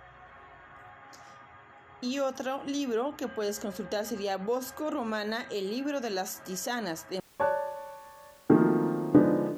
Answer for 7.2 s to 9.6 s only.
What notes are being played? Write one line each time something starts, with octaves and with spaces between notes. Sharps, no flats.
C#5 D5 A5 F#6
D#3 F3 F#3 A3 A#3 C4
D3 F3 G#3 B3 D4 D#4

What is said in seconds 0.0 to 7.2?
Y otro libro que puedes consultar sería Bosco Romana, el libro de las tisanas de